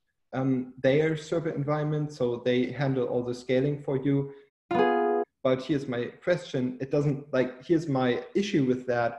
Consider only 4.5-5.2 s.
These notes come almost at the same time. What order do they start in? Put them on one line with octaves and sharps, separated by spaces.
F4 B3 G#4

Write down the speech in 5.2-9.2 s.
But here's my question: It doesn't like here's my issue with that.